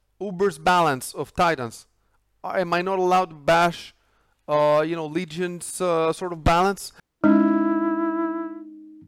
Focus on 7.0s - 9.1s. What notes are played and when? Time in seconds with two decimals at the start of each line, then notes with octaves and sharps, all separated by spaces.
7.24 G#3 C#4 D#4 E4